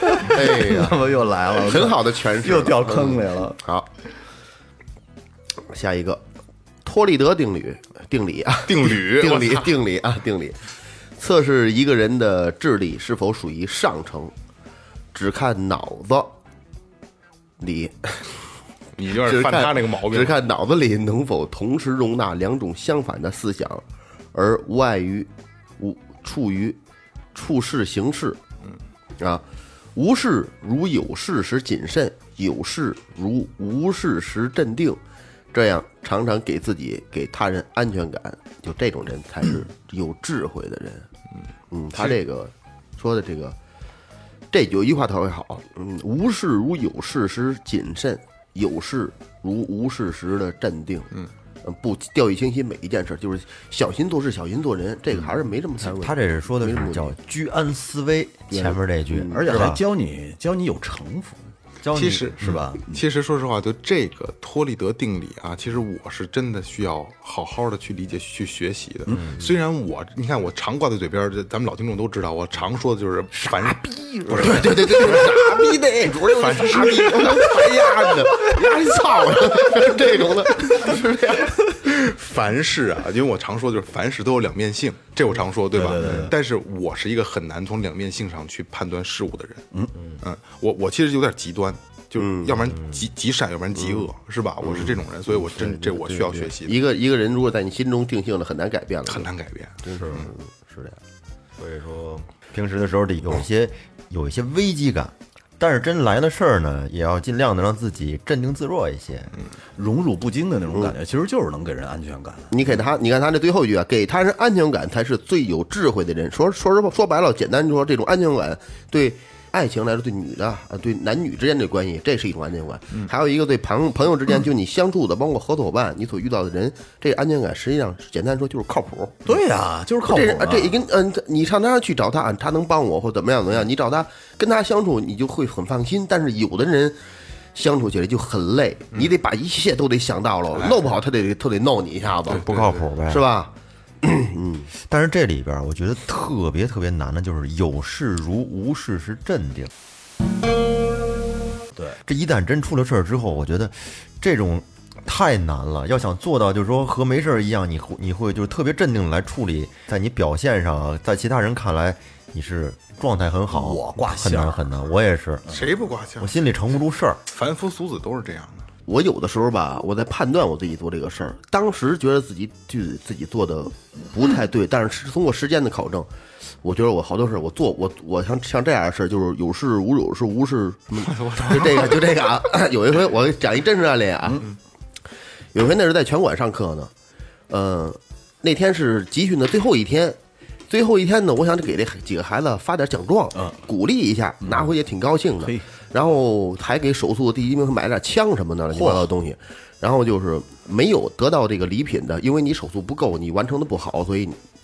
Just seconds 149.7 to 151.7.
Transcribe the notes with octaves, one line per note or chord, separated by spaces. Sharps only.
A2 F#3 G#3
D1 A#3